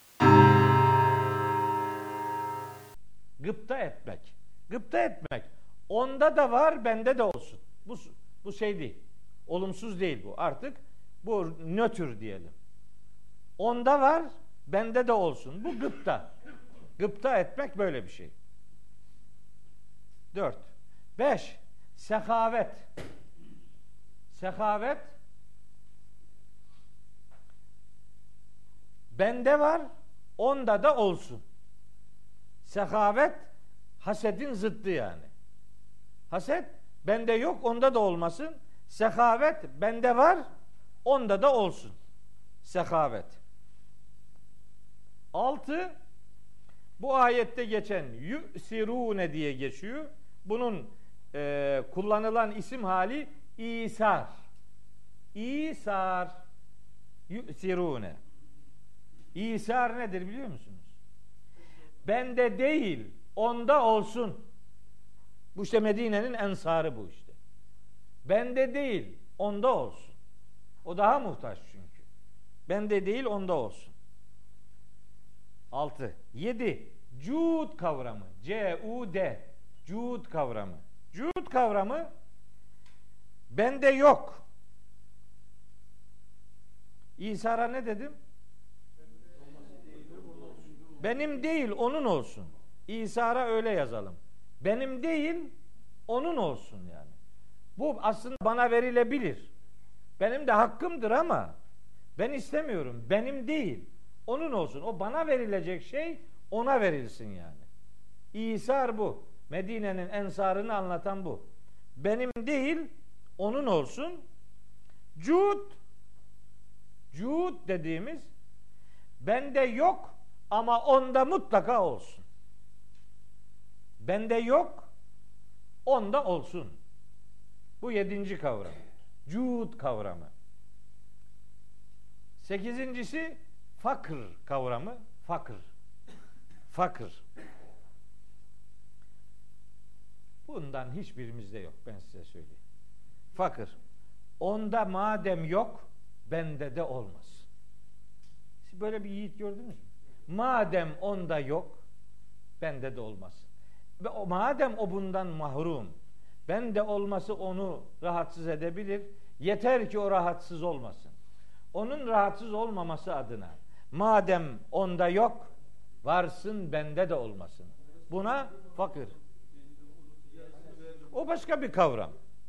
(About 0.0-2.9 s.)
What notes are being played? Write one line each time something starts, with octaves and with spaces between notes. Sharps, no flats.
G#2 C3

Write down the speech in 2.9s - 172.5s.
Gıpta etmek. Gıpta etmek. Onda da var, bende de olsun. Bu, bu şey değil. Olumsuz değil bu. Artık bu nötr diyelim. Onda var, bende de olsun. Bu gıpta. Gıpta etmek böyle bir şey. Dört. Beş. Sehavet. Sehavet bende var, onda da olsun. Sehavet hasedin zıttı yani. Haset bende yok, onda da olmasın. Sehavet bende var, onda da olsun. Sehavet. Altı bu ayette geçen yüsirune diye geçiyor. Bunun e, kullanılan isim hali İsar. İsar. Yüsirune. İsar nedir biliyor musunuz? Bende değil, onda olsun. Bu işte Medine'nin ensarı bu işte. Bende değil, onda olsun. O daha muhtaç çünkü. Bende değil, onda olsun. Altı. Yedi. Cud kavramı. C-U-D. Cud kavramı. Cud kavramı bende yok. İsa'ra ne dedim? Benim değil onun olsun. İsa'ra öyle yazalım. Benim değil onun olsun yani. Bu aslında bana verilebilir. Benim de hakkımdır ama ben istemiyorum. Benim değil. Onun olsun. O bana verilecek şey ona verilsin yani. İsar bu. Medine'nin ensarını anlatan bu. Benim değil, onun olsun. Cud, cud dediğimiz bende yok ama onda mutlaka olsun. Bende yok, onda olsun. Bu yedinci kavram. Cud kavramı. Sekizincisi fakr kavramı. Fakr. Fakr. Bundan hiçbirimizde yok ben size söyleyeyim. Fakir. Onda madem yok bende de olmaz. Siz böyle bir yiğit gördünüz mü? Madem onda yok bende de olmaz. Ve o, madem o bundan mahrum bende olması onu rahatsız edebilir. Yeter ki o rahatsız olmasın. Onun rahatsız olmaması adına madem onda yok varsın bende de olmasın. Buna fakir o başka bir kavram.